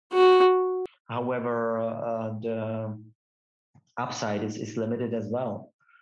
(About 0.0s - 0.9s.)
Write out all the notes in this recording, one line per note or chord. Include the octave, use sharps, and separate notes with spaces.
F#4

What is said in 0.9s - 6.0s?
However, uh, the upside is, is limited as well.